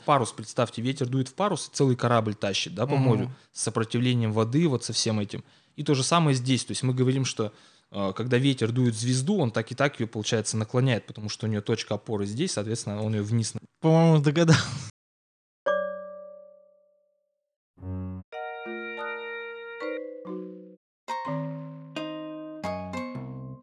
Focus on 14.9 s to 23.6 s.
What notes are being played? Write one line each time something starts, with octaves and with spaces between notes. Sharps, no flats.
C#5 D5 D6
F#2
A#4 D#5 F#5
A3 F4
D5 A5 D#6 F#6
D#4 B4 C5 D5 C#6
F#3 D#4 F#4
C5 A#5 C#6
D#3 C4 C6
D#4 C5
F#2 D#5 G#5 C#6 D#6
B3 C5 C#6
C2